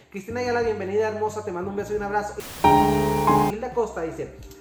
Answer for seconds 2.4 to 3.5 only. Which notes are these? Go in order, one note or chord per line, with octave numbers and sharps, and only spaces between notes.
D2 D3 G#3 G5 A#5
D3 G#3 G#5 C6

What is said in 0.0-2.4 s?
Cristina la bienvenida hermosa, te mando un beso y un abrazo.